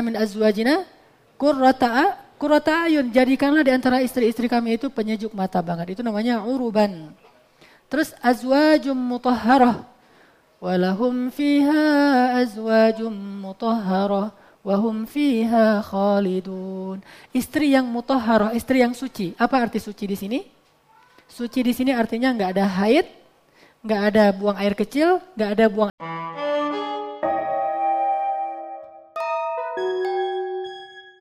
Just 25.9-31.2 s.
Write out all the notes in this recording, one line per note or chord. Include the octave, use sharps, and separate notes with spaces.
E3
D4
G#4
E4 C#5 D#5 G5
E5 A#5 D#6
B4
F#4 G#6
G5
G#6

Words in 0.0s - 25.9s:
min azwajina qurrata qurrata ayun jadikanlah di antara istri-istri kami itu penyejuk mata banget itu namanya uruban terus azwajum mutahharah walahum fiha azwajum mutahharah wahum fiha khalidun istri yang mutahharah istri yang suci apa arti suci di sini suci di sini artinya nggak ada haid nggak ada buang air kecil, nggak ada buang